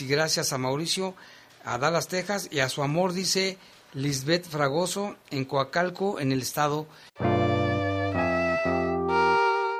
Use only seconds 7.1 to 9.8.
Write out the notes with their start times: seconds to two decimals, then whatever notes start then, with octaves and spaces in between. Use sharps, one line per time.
7.20 B1 G2 A3 F4 D5
8.15 F2 E5 G#5
8.65 F2 G4
9.11 A#4